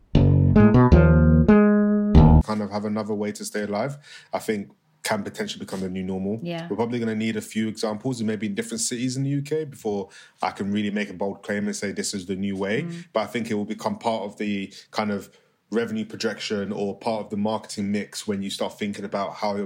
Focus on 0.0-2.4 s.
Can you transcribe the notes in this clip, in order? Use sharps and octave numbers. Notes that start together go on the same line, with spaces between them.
F#1
A2 G#3
B2
D#2 F3
G#3
D1 D#2